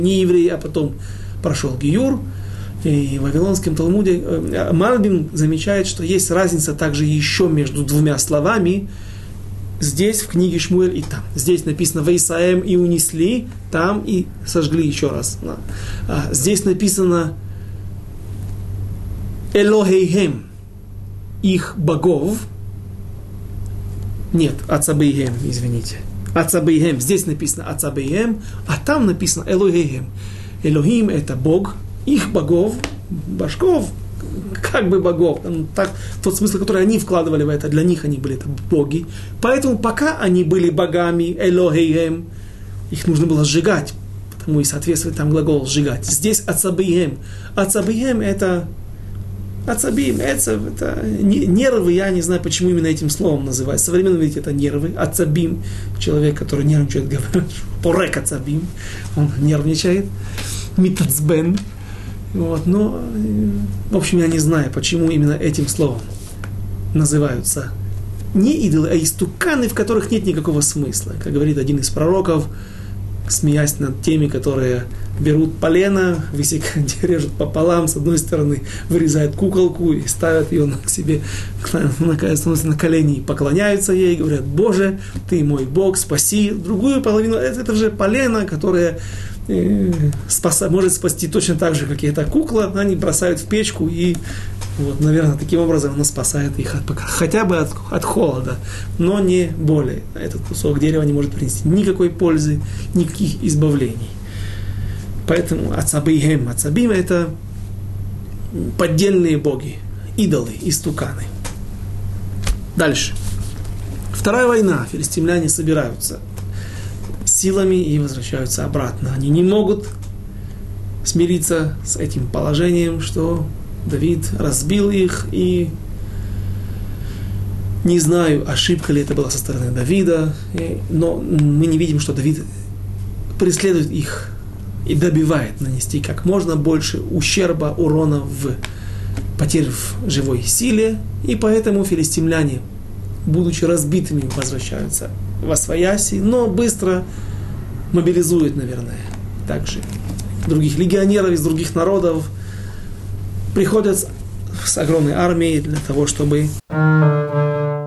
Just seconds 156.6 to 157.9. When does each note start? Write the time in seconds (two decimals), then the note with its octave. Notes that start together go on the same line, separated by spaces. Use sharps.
156.71 D#3
157.02 D3
157.33 D3